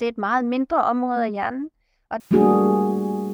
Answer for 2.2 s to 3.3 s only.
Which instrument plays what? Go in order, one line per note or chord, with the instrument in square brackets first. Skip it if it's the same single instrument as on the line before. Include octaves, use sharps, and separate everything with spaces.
[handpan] G3 A3 A#3 D4 F#4 G#4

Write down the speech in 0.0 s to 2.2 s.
er et meget mindre område af hjernen, og